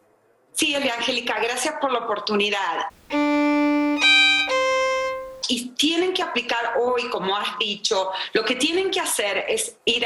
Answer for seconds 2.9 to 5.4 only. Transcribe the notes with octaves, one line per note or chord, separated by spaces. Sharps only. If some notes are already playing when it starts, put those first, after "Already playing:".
D4
G5 D#6
C5